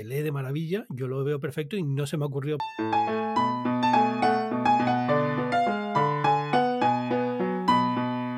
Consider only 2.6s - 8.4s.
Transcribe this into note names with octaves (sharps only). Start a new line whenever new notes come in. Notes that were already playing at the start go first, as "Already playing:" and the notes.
Already playing: A5
A2
G#5
A3
B2 B5
B2
A5
A3 G#5
A3 F#5
B2
G#5
B2
F#5
D3 D5
B3
F5
G#3
D3 B5
D3 G#5
B3 F#5
B2 G#5
B3
F#3
B2 B5
B2